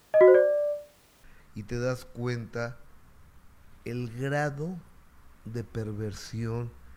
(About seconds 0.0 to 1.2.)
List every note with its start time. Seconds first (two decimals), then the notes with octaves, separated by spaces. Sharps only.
0.14 D#5
0.21 F#4
0.28 C5
0.34 D5